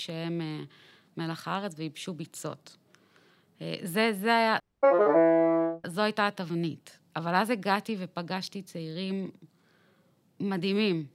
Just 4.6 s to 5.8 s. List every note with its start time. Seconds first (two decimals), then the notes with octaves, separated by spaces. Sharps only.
4.84 C#4
4.91 F3
4.99 G#3
5.07 D3
5.14 E3